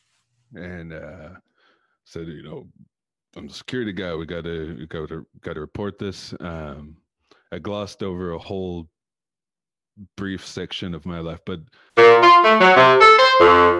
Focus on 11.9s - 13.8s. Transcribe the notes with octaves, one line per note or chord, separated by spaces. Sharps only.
A#2
F4
A3
F#3
C3
A4
C5
F2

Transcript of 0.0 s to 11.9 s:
and uh, said, you know, I'm the security guy. We got to got to got to report this. Um, I glossed over a whole brief section of my life, but